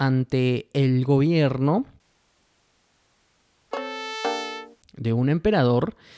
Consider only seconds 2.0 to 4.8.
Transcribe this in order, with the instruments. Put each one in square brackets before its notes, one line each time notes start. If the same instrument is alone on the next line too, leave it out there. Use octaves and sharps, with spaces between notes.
[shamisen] C4 C#5 [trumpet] A4
[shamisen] A#3 D4 G4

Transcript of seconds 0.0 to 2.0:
ante el gobierno